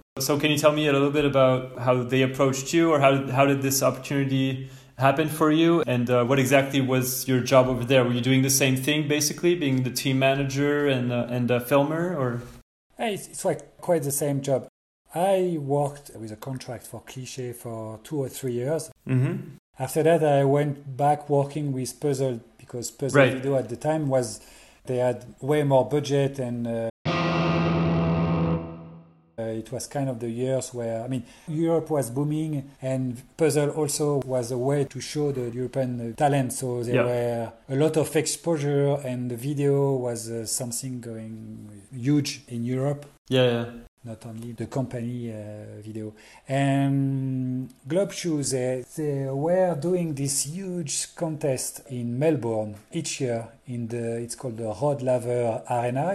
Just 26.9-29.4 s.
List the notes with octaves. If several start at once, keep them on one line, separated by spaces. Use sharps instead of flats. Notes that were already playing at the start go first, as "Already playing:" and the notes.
E2 F3